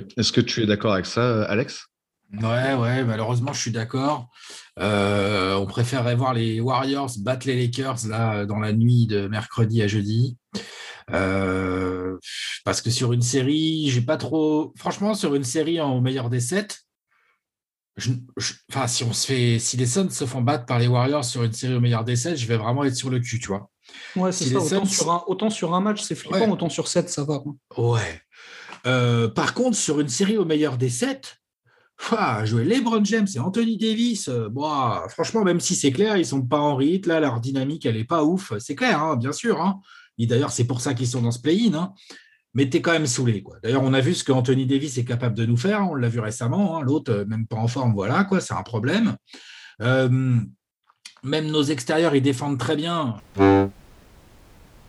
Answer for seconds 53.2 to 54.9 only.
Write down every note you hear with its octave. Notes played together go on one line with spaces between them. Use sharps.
G2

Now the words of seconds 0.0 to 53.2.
Est-ce que tu es d'accord avec ça, Alex? Ouais, ouais, malheureusement, je suis d'accord. Euh, on préférerait voir les Warriors battre les Lakers là dans la nuit de mercredi à jeudi. Euh, parce que sur une série, j'ai pas trop. Franchement, sur une série en meilleur des sept, enfin, si on se fait, si les Suns se font battre par les Warriors sur une série au meilleur des sept, je vais vraiment être sur le cul, tu vois. Ouais, c'est ça. Autant, sur un, autant, sur un, match, c'est flippant, autant sur 7, ça va. Ouais. Euh, par contre, sur une série au meilleur des 7, jouer LeBron James et Anthony Davis, euh, franchement, même si c'est clair, ils sont pas en rythme, là, leur dynamique, elle est pas ouf. C'est clair, hein, bien sûr. Hein. Et d'ailleurs, c'est pour ça qu'ils sont dans ce play-in. Hein. Mais tu es quand même saoulé. D'ailleurs, on a vu ce que Anthony Davis est capable de nous faire. On l'a vu récemment. Hein. L'autre, euh, même pas en forme, voilà, quoi, c'est un problème. même nos extérieurs, ils défendent très bien.